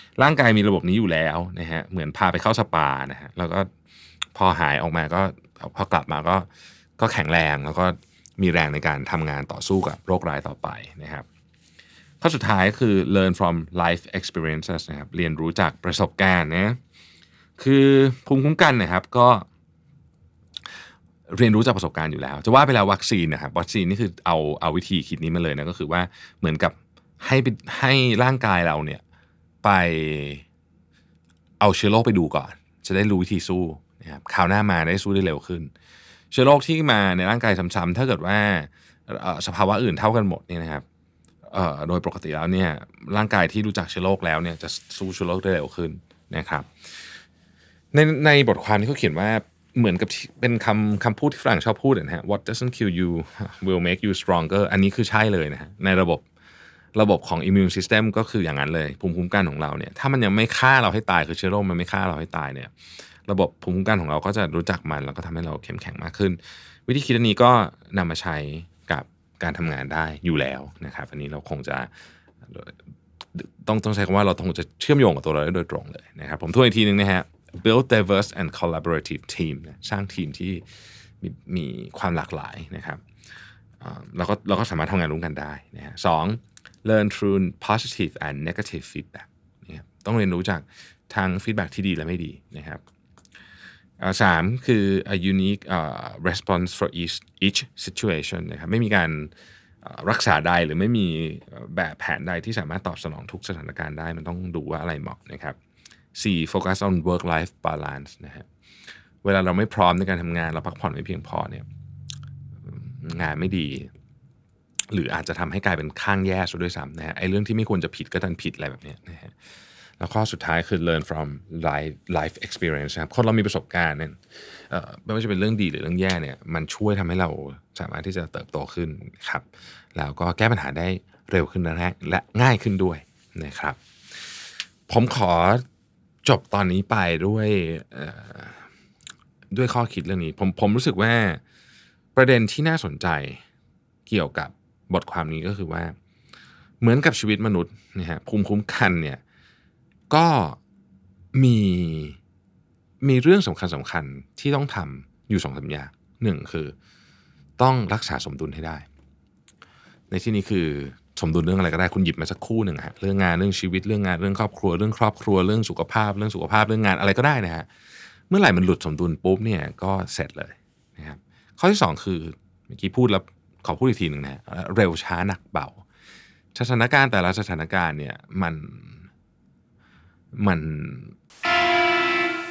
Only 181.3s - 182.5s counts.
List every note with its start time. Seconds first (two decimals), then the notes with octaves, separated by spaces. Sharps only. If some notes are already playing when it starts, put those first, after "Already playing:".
181.45 E4 F4